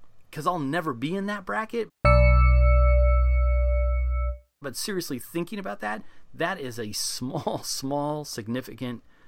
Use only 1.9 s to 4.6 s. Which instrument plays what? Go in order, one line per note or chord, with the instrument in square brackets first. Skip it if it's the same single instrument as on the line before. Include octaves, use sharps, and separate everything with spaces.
[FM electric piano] B1 D5 E6 C#7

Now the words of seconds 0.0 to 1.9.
because I'll never be in that bracket.